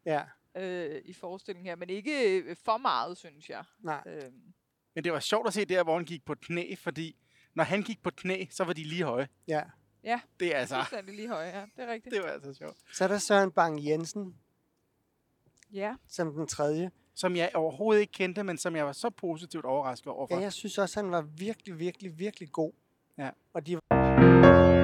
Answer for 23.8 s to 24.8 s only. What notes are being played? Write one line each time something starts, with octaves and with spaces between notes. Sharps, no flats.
C2
C3 F3 A#4
F2 C#5